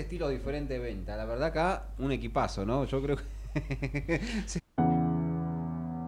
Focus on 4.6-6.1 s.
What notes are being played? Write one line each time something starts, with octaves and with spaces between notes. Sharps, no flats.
E2 C#3 E3 F#5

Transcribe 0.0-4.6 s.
estilos diferentes de venta. La verdad acá, un equipazo, ¿no? Yo creo que se